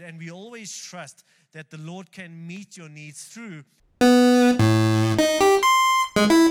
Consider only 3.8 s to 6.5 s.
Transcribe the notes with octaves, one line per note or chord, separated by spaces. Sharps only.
B3
A2
D#4
G4
C6
G#3
E4